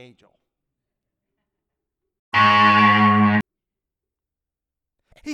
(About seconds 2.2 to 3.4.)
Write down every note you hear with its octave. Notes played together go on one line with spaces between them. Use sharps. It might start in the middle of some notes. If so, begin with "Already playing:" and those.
G#2 C#6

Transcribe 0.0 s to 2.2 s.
angel.